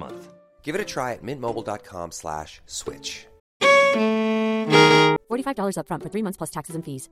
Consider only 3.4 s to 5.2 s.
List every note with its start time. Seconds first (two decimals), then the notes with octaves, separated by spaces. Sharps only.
3.61 C#5
3.98 A3
4.69 D#3 G#4 A#4